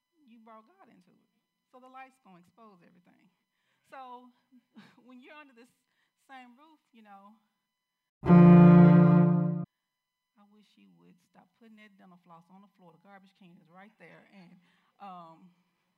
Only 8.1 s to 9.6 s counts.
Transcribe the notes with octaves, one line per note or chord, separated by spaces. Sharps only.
D3 F3